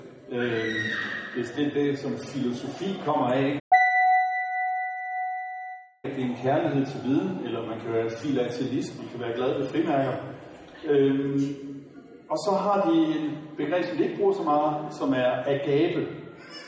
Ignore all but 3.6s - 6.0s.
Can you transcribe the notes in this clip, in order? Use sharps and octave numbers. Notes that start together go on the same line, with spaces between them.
F#5 B6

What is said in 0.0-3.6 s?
Øh, hvis det er det, som filosofi kommer af, ikke?